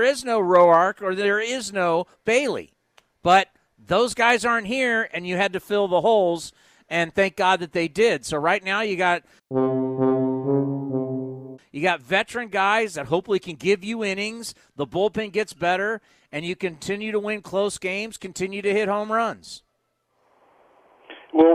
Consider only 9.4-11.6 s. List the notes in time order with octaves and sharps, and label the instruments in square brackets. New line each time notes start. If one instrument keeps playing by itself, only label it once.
[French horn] C3
C3
C#3
C3